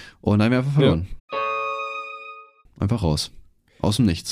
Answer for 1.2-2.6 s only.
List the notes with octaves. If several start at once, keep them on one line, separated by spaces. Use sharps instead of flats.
A4 C#5 D#6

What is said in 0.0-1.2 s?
Und dann haben wir einfach verloren.